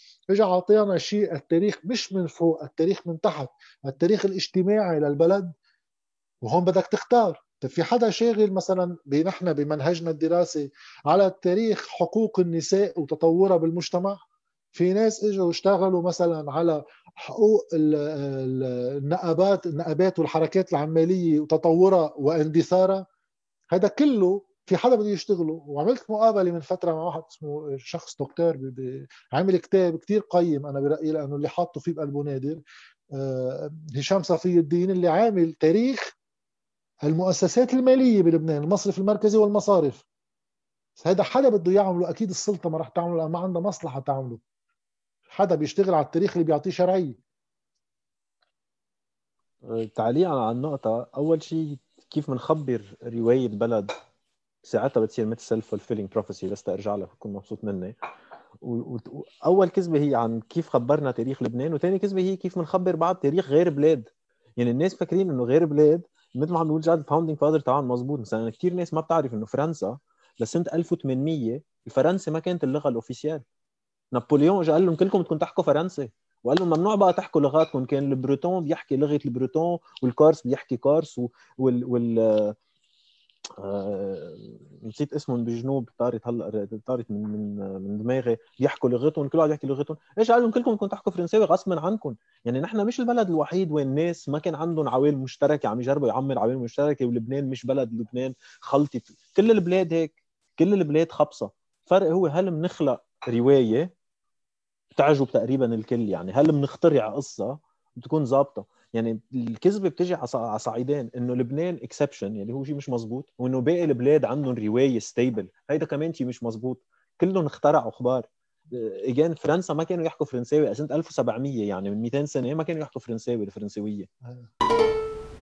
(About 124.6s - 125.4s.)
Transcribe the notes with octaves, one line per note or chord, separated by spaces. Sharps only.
B5
A#4
A4